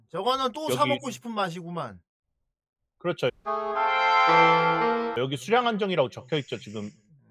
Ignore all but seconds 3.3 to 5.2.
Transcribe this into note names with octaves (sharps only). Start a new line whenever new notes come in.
A3 G#4
C4 A4 C5 F5 G5 A5 C6
E3
A#3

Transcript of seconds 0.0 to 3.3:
저거는 또사 여기- 먹고 싶은 맛이구만. 그렇죠.